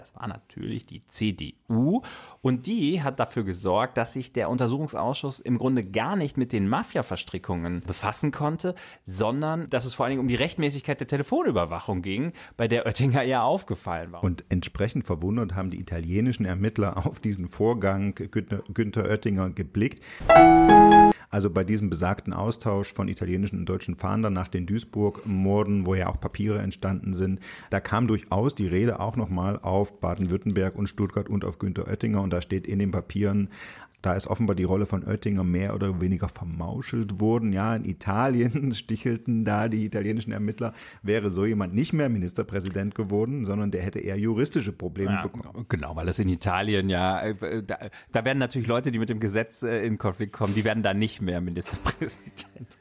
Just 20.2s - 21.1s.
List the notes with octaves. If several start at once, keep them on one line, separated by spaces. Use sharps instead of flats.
E5
E3 F#5
G#3 G#5
G#5